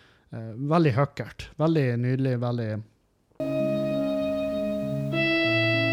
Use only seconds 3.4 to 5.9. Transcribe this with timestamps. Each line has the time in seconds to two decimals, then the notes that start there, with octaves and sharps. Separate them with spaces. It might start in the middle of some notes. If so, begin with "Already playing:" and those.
Already playing: C#3 C#4 E4 D#5
3.59 G#3
3.91 C#4
4.21 D#2
4.52 G#3
4.82 C#3
5.13 E4 E5
5.44 A#2
5.74 C#4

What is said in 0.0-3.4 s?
Eh, veldig høkkert. Veldig nydelig. veldig